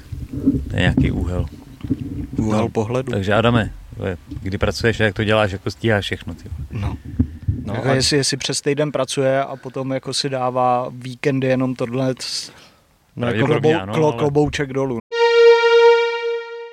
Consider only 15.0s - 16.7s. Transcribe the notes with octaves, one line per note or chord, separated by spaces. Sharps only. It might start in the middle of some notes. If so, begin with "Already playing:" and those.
A#4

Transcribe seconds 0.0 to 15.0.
To je nějaký úhel. Úhel no, pohledu. Takže Adame, kdy pracuješ a jak to děláš, jako stíháš všechno. Ty. No. No, jako a... jestli, jestli přes týden pracuje a potom jako si dává víkendy jenom tohle no, jako klobou, ano, klo, ale... klobouček dolů.